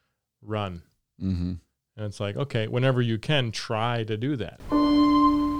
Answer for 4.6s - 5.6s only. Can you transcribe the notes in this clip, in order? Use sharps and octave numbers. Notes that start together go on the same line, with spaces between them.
D4 C6